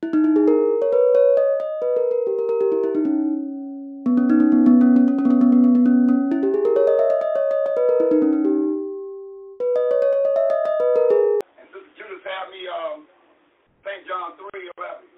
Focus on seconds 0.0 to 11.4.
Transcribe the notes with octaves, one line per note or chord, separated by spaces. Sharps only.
E4
D#4
E4
G#4
A#4
C#5
B4
C#5
D#5
D#5
B4
A#4
A#4
G4
A#4
A#4
G4
E4
E4
D#4
C#4
B3
C#4
D#4
C#4
B3
B3
C#4
C#4
C#4
C#4
B3
C#4
B3
B3
B3
B3
C#4
C#4
E4
G4
G#4
A#4
C#5
D#5
E5
D#5
D#5
C#5
D#5
D#5
B4
A#4
E4
D#4
C#4
D#4
G4
B4
D#5
C#5
C#5
C#5
D#5
E5
D#5
D#5
B4
A#4
G#4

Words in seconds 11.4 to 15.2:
And Sister Judith had me um, St. John 3, 11.